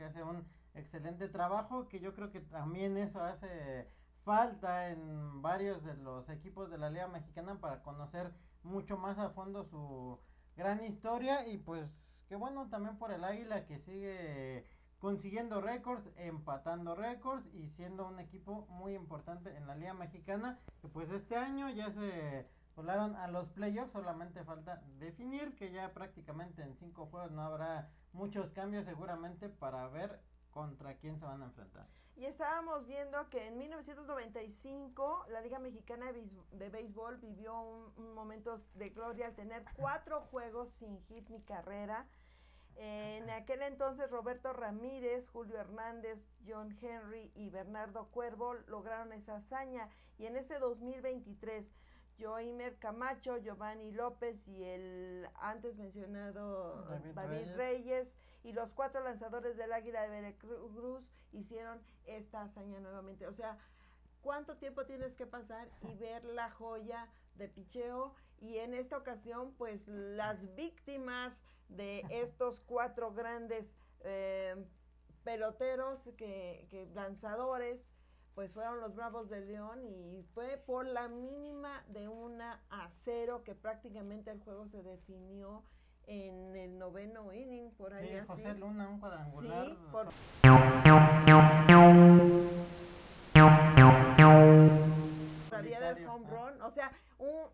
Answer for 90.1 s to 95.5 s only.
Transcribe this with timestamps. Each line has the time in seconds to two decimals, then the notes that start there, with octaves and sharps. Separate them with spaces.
90.44 C3
90.85 D#3
91.27 D#3
91.69 F3
93.36 D#3
93.77 C3
94.18 D#3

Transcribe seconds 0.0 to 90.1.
que hace un excelente trabajo que yo creo que también eso hace falta en varios de los equipos de la Liga Mexicana para conocer mucho más a fondo su gran historia. Y pues que bueno también por el Águila que sigue consiguiendo récords, empatando récords y siendo un equipo muy importante en la Liga Mexicana que pues este año ya se volaron a los playoffs, solamente falta definir que ya prácticamente en cinco juegos no habrá muchos cambios seguramente para ver contra quién se van a enfrentar. Y estábamos viendo que en 1995 la Liga Mexicana de Béisbol vivió un, un momentos de gloria al tener cuatro juegos sin hit ni carrera. En aquel entonces Roberto Ramírez, Julio Hernández, John Henry y Bernardo Cuervo lograron esa hazaña y en ese 2023 Joimer Camacho, Giovanni López y el antes mencionado David, David Reyes. Reyes. y los cuatro lanzadores del Águila de Veracruz hicieron esta hazaña nuevamente. O sea, ¿cuánto tiempo tienes que pasar y ver la joya de picheo? Y en esta ocasión, pues las víctimas de estos cuatro grandes eh, peloteros, que, que lanzadores, pues fueron los Bravos de León y fue por la mínima de una a cero que prácticamente el juego se definió en el noveno inning, por ahí sí, así. José Luna, un cuadrangular Sí, por